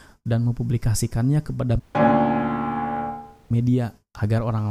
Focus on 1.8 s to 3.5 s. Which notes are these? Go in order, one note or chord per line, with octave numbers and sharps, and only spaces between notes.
D2 A#2 D3 C#4 G#5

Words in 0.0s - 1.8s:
dan mempublikasikannya kepada